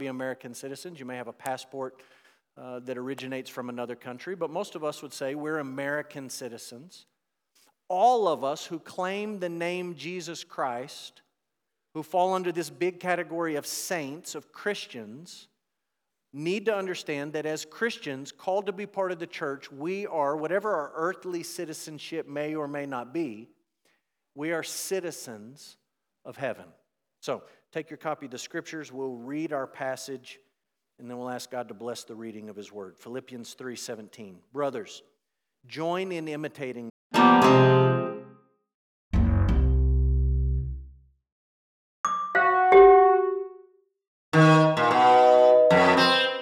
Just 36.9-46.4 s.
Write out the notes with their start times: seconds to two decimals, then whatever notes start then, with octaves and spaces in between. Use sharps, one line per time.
37.14 F3 G3 A#3 B3
37.42 C3 G#3 C4
39.13 F#1 C#2
39.49 C2
42.05 D6
42.35 F#4 F5
42.72 G4
44.33 D#3
44.77 A#2
44.91 B2
45.71 F2
45.97 C4